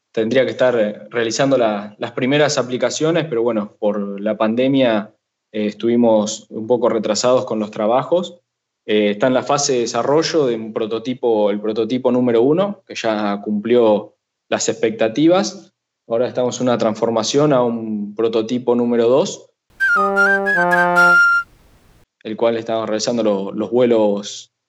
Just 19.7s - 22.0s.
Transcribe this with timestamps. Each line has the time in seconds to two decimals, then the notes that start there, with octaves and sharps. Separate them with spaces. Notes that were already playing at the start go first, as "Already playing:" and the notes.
19.81 G6
19.89 F6
19.97 G3 D#6
20.17 F6
20.26 G6
20.46 G#6
20.56 F3 G6
20.72 G#6
20.76 G6
20.96 F6